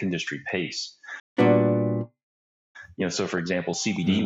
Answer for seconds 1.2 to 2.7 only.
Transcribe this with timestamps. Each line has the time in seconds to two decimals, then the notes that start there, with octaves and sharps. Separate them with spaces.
1.38 A#2 G3 B3 D4 F#4